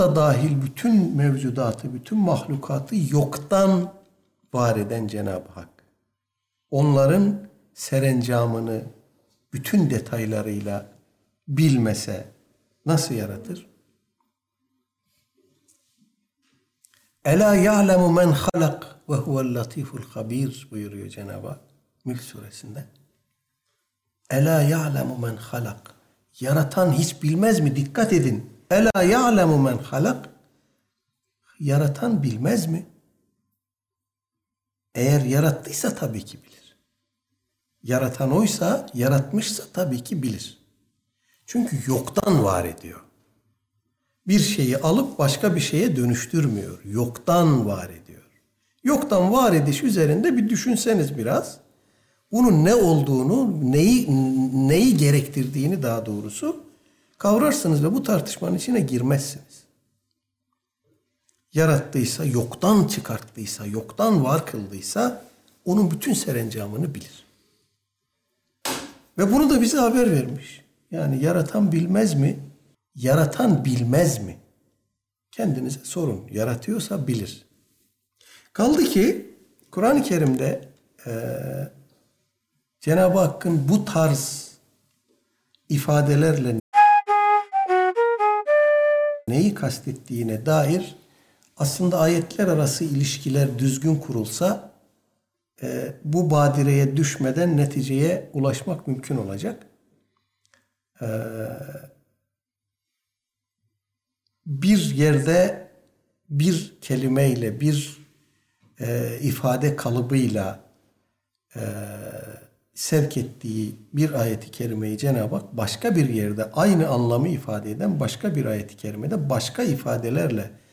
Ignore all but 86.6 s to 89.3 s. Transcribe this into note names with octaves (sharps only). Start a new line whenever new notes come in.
G#5
G#4
G5
F#4
A#4
G#4
D5